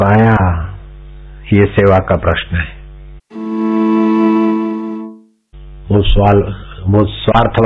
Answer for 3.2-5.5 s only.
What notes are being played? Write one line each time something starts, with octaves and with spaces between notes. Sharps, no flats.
A3 E4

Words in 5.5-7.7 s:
वो सवाल, वो स्वार्थ